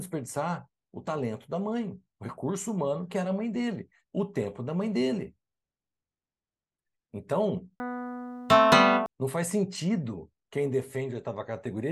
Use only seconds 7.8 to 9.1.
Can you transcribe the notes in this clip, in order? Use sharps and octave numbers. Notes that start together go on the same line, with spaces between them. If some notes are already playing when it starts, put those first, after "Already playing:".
Already playing: B3
A3 C4
G3 B3